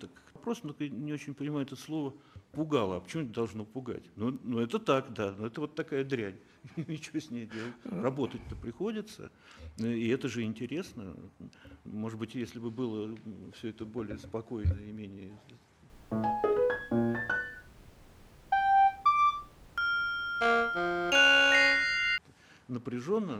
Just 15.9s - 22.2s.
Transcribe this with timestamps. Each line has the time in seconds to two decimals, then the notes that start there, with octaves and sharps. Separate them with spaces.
16.12 A2
16.24 G#5
16.44 G#4
16.56 B4
16.70 G#6
16.91 A#2
17.15 A6
17.30 F#6
18.52 G5
19.06 D6
19.78 F6
20.41 A#3
20.75 F3
21.12 C#4 F#6 F7
21.52 A#6 C7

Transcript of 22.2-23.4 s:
напряженно,